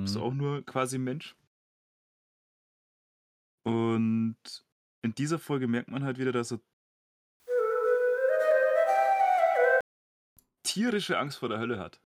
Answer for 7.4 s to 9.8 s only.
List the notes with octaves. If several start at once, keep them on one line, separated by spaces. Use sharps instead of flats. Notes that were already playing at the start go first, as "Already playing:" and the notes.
B4
A4
B4
B4
C5
D#5
D#5
C5
D#5
E5
G5
F#5
E5
B4
C5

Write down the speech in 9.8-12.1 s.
tierische Angst vor der Hölle hat.